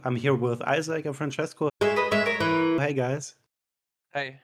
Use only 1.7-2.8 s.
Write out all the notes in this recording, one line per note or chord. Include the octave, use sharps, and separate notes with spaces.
G#3 C#5 E5
B4 D#5
G#3 C#5 E5
A#4 C#5
E3